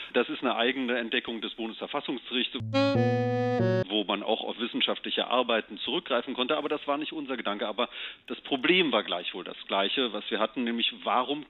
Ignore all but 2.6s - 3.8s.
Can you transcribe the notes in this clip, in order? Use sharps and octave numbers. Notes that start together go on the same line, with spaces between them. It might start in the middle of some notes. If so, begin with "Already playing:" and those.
Already playing: A2
C#4
A#2 B3
A#2 F#3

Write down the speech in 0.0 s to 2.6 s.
Das ist eine eigene Entdeckung des Bundesverfassungsgerichts,